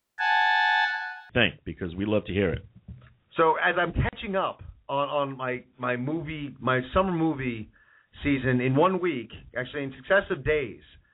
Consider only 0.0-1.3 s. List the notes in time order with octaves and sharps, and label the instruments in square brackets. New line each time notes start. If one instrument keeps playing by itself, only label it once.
[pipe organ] F#5 G#5 A5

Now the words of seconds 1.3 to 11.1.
think because we love to hear it. So as I'm catching up on, on my, my movie, my summer movie season in one week, actually in successive days.